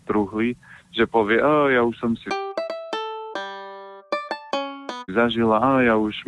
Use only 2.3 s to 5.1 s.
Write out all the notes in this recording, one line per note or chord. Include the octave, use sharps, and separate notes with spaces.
G4
E5
E5
A4
G3
D5
A5
C#4
B3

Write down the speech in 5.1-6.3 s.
zažila, a ja už